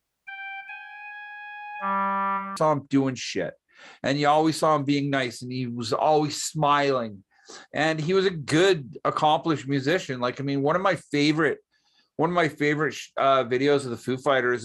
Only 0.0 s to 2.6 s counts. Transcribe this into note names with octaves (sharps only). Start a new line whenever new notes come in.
G5
G#5
G3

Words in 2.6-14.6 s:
saw him doing shit and you always saw him being nice and he was always smiling. And he was a good, accomplished musician. Like, I mean, one of my favorite, one of my favorite uh, videos of the Foo Fighters